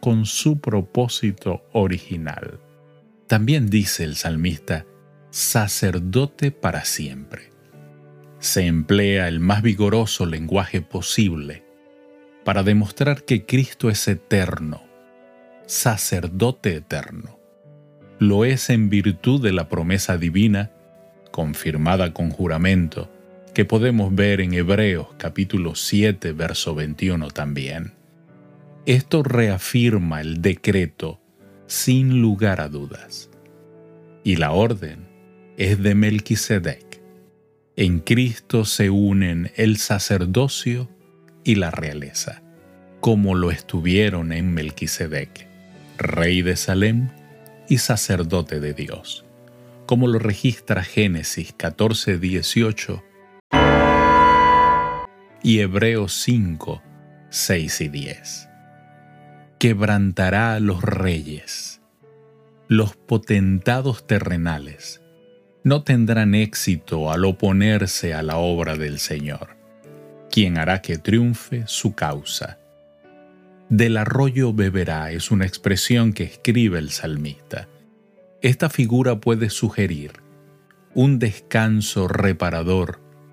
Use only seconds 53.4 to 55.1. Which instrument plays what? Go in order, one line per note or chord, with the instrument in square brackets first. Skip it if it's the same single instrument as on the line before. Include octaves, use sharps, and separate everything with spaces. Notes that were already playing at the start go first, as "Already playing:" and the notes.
[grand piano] G#1 D2 F#7 [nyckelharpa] B4 B5